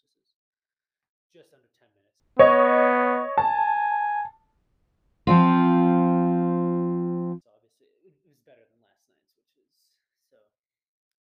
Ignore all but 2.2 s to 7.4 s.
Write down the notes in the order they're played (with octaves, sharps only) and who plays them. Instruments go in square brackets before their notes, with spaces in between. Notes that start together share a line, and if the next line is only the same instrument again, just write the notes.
[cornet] B3 [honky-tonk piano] C#5 D#5
[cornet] G#5 [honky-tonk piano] A5
[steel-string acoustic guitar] F3 C4 F4